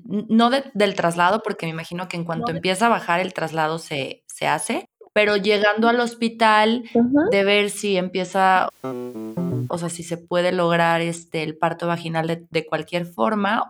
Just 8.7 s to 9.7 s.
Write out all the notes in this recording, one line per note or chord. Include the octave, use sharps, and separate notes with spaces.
C3
B2
A2
C3 F3
B2 D3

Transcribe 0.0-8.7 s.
no del traslado, porque me imagino que en cuanto empieza a bajar el traslado se, se hace, pero llegando al hospital, de ver si empieza,